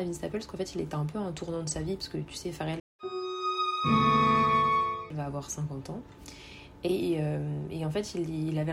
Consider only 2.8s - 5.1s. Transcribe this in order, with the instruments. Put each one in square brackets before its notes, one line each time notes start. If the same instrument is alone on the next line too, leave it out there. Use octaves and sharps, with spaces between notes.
[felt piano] F#4 [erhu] D#6
[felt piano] G1 A#2 D#7 [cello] E2 A3 [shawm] C#6